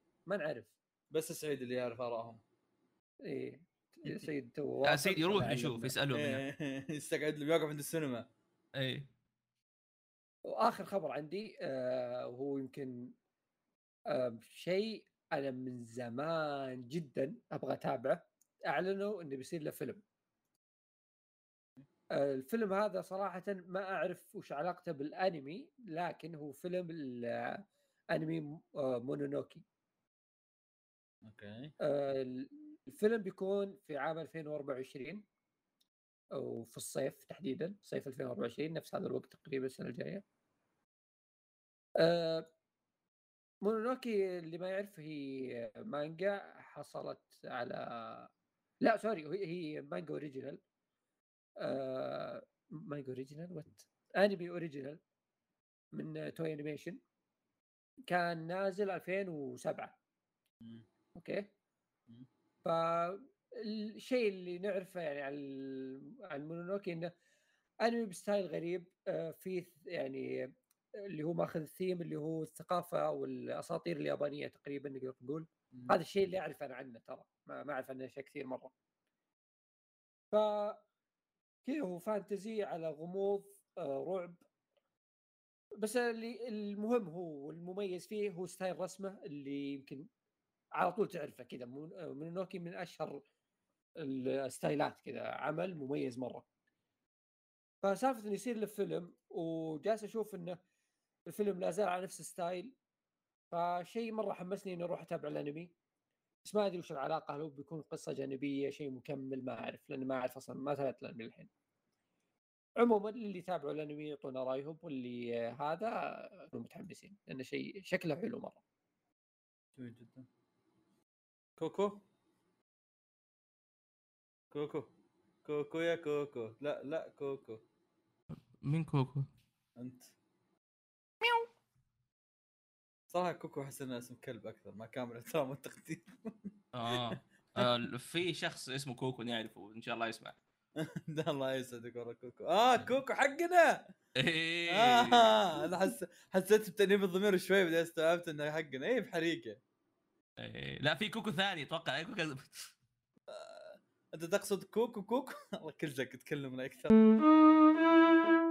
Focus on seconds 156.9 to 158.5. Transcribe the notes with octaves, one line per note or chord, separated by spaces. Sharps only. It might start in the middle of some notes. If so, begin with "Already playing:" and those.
Already playing: A3
D#4
E4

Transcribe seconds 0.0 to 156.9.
ما نعرف. بس سعيد اللي يعرف آرائهم. إيه. سيد تو آه، سيد يروح يشوف. يسألهم يستقعد له يوقف عند السينما. اي وآخر خبر عندي آه وهو يمكن آه شيء أنا من زمان جدا أبغى أتابعه. أعلنوا إنه بيصير له فيلم. آه، الفيلم هذا صراحة ما أعرف وش علاقته بالأنمي لكن هو فيلم الانمي آه، مونونوكي. أوكي. آه، الفيلم بيكون في عام 2024 أو في الصيف تحديدا صيف 2024 نفس هذا الوقت تقريبا السنة الجاية. آه، مونونوكي اللي ما يعرف هي مانجا حصلت على لا sorry هي هي مانجا original. آه، مانجا original what أنمي original من Toei Animation. كان نازل 2007 مم. أوكي. فالشيء اللي نعرفه يعني عن مونونوكي إنه أنمي ب style غريب آه، فيه يعني اللي هو ماخذ الثيم اللي هو الثقافة والأساطير اليابانية تقريبا نقدر نقول. هذا الشيء اللي أعرف أنا عنه ترى ما أعرف عنه اشياء كثير مرة. ف كذا هو fantasy على غموض آه، رعب. بس اللي المهم هو والمميز فيه هو style رسمه اللي يمكن على طول تعرفه كذا مون- مونوكي من أشهر الستايلات كذا عمل مميز مرة. فسالفة إنه يصير له فيلم وجالس أشوف إنه الفيلم لا زال على نفس ال style. فشيء مرة حمسني إني أروح أتابع الأنمي. بس ما أدري وش العلاقة هل هو بيكون قصة جانبية شيء مكمل ما أعرف لأن ما أعرف أصلا ما تابعت الأنمي الحين. عموما اللي يتابعوا الأنمي يعطونا رأيهم واللي هذا متحمسين لأنه شيء شكله حلو مرة. جميل جدا. كوكو؟ كوكو. كوكو يا كوكو. لا لا كوكو. مين كوكو؟ أنت. ميو صراحة كوكو أحس إنه اسم كلب أكثر مع كامل احترام والتقدير. آه. آه، في شخص اسمه كوكو نعرفه إن شاء الله يسمع. ده الله يسعدك والله كوكو. آه كوكو حقنا! إيه. آه أنا حس... حسيت بتأنيب الضمير شوي بعدين استوعبت إنه حقنا. إيه بحريقة. لا في كوكو ثاني أتوقع. كوكو؟ أنت تقصد كوكو كوكو؟ الله كل زك تكلمنا أكثر.